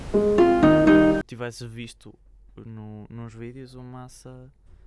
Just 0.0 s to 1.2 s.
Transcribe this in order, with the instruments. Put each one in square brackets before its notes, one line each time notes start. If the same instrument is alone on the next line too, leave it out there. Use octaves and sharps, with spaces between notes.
[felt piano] G#3
[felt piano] C4 [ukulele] F4
[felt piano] D#3 [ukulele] D#4
[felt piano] G3 [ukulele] D#4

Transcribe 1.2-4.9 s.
tivesses visto no, nos vídeos, o Massa